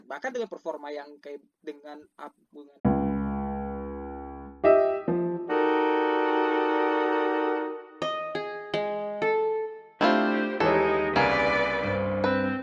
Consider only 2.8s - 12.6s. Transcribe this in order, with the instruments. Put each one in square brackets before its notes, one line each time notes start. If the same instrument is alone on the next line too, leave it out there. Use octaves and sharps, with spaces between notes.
[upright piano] C#2
G4 D#5 E5
F3
[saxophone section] D#4 F#4 G4 A4 A#4 D5
[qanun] D#5
G#4
G#3
A4
[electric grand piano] A3 D4 [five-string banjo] C4 E4 F4 [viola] G4 C5
[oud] D#2 G4 C#5 [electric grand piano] E3 [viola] G#3 D#4 [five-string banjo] A4
[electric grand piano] C2 C#3 [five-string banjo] A#3 G#4 [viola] B4 D5
[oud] G2 C5
[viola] C4 [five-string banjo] B4